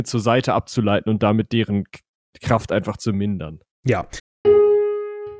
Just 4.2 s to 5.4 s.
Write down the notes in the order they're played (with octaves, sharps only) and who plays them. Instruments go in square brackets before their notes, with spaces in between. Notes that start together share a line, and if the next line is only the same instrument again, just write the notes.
[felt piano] G#4